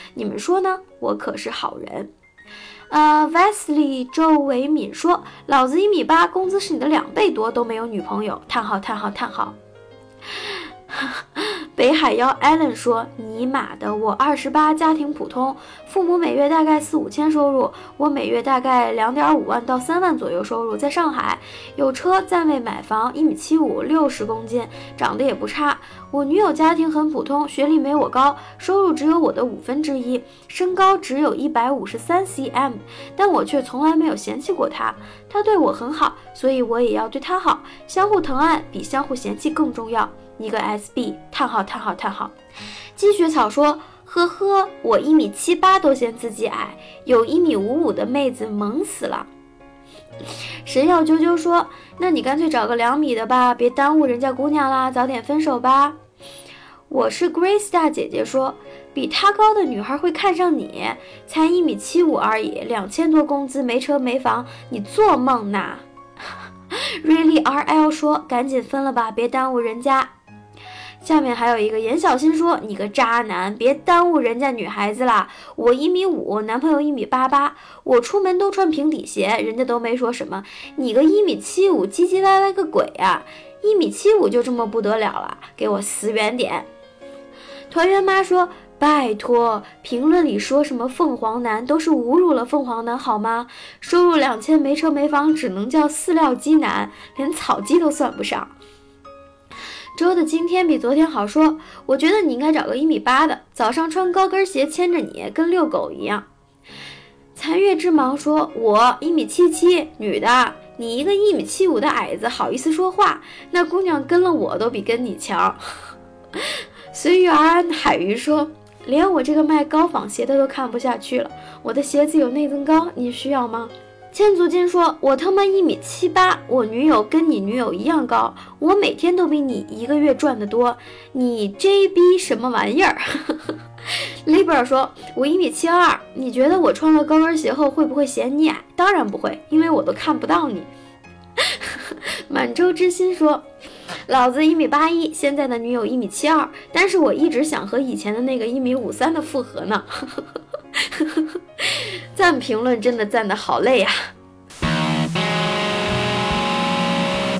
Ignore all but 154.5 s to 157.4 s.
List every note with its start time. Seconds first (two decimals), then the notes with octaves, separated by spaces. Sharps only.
154.63 D#2 E3
155.16 F#3 G#3
155.87 F2 B2
156.30 F3 A#3
157.14 B3